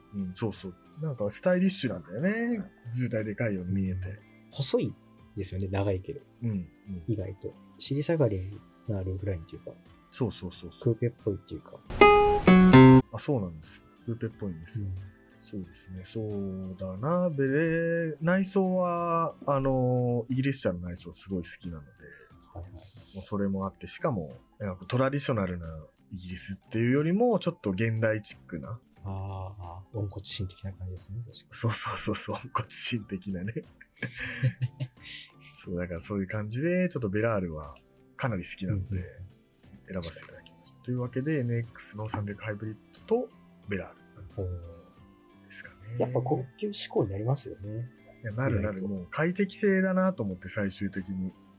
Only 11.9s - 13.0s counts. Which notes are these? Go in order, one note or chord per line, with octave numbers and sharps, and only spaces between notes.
G#4
F#3
C3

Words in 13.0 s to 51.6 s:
あ、そうなんですよ。ルーペっぽいんですよ。うんそうですね。そうだな。で、内装は、あの、イギリス車の内装すごい好きなので。もうそれもあって、しかも、トラディショナルなイギリスっていうよりも、ちょっと現代チックな、ああ、温骨心的な感じですね。そうそうそうそう、骨心的なね。そう、だからそういう感じで、ちょっとベラールはかなり好きなので、選ばせていただきました。というわけで、NX の300ハイブリッ ドとベラールですかね。やっぱ高級志向になりますよね。いや、なるなる。もう快適性だなと思って最終的に。